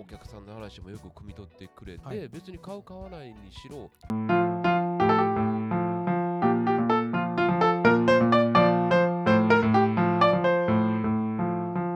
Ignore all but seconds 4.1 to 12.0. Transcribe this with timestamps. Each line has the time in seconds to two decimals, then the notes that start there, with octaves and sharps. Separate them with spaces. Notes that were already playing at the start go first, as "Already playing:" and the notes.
Already playing: A2
4.29 F3 F4
4.64 F3 F4
5.00 A2 G4
5.09 A4
5.18 G4
5.36 A2
5.71 F3
6.07 F3
6.42 A#2 G4
6.67 G4
6.78 A#2
6.90 A4
7.13 F3 F4
7.38 F4
7.49 F3
7.61 A4
7.84 A#2 A#4
8.08 C5
8.20 A#2
8.32 D5
8.55 F3 D5
8.91 F3 C5
9.26 A2 C5
9.50 A#4
9.62 A2
9.74 G4
9.97 F3
10.21 D5
10.33 F3
10.44 C5
10.68 A2
11.04 A2
11.39 F3
11.75 F3